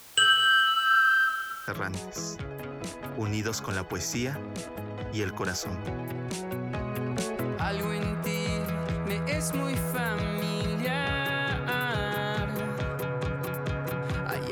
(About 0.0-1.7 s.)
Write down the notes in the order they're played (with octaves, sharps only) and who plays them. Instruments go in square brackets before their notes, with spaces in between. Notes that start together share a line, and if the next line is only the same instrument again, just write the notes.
[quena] E6 [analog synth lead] G6 [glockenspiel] F#7